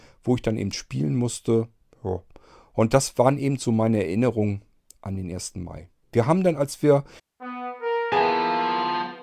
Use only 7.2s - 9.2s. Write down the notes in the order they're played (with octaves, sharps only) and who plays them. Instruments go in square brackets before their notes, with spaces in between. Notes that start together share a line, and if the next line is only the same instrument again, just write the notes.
[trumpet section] B3
A#4
[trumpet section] A#3 E4 E5 [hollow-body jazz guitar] B3 G#4 G#5 [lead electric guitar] F4 A5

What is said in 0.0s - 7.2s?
wo ich dann eben spielen musste. Ja. Und das waren eben so meine Erinnerungen an den 1. Mai. Wir haben dann, als wir